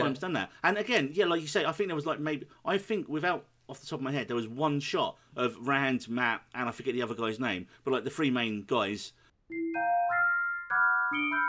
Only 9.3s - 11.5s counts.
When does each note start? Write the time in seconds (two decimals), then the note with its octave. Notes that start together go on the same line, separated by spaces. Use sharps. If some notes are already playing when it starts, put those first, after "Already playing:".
9.50 E4 C7
9.74 F5 G5 A#5 G6 D#7
10.09 C6 E6 F6 A6 A#6 C7
10.70 F#5 B5 D6 F6 F#6 G#6
11.11 D4 D#6 C#7 D7 G7
11.31 E5 B5 E6 F6 G6 C#7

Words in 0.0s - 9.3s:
Time's done that. And again, yeah, like you say, I think there was like maybe I think without off the top of my head, there was one shot of Rand, Mat, and I forget the other guy's name, but like the three main guys